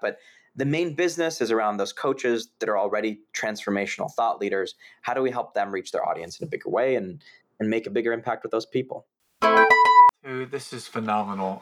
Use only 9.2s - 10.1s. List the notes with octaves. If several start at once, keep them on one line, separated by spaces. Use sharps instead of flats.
A3 C4 E4
G5
B5
B5